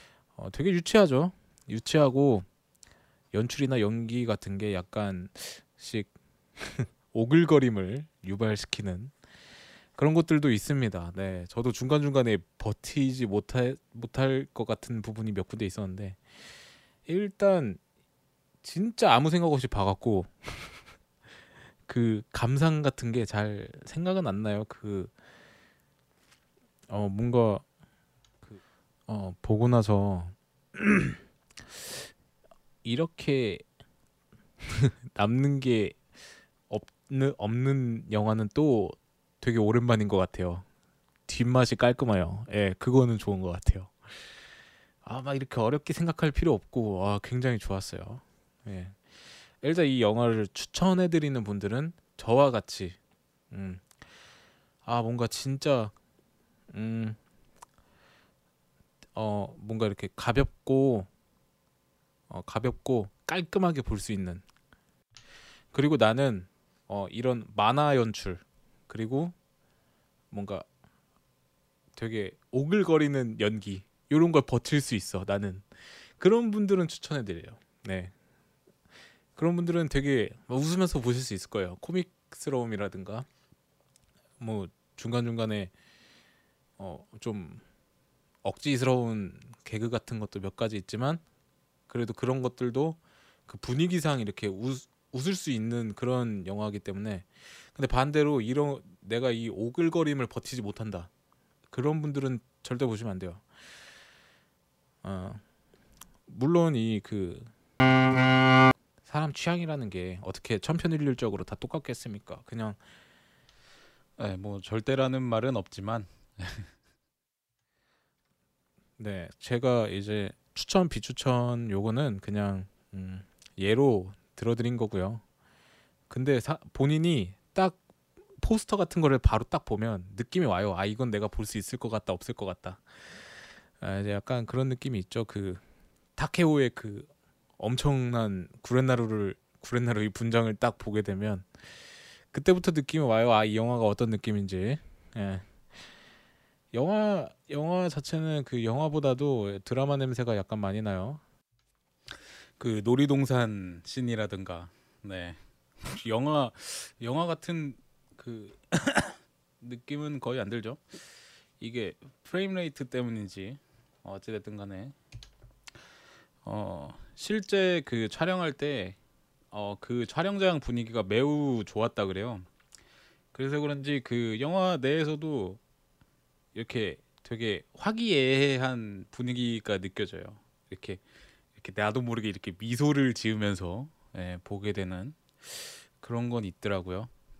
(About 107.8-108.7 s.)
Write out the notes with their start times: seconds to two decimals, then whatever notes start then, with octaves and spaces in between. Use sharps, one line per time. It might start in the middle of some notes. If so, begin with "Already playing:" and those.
Already playing: C3
108.15 C3